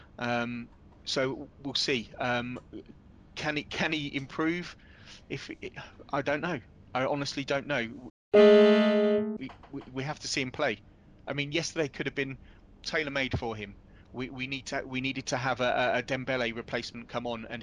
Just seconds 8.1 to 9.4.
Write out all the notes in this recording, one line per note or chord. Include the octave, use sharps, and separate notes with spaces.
G#3 A3 G#4 D#5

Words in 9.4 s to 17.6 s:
We, we, we have to see him play. I mean, yesterday could have been tailor made for him. We, we need to we needed to have a, a Dembele replacement come on, and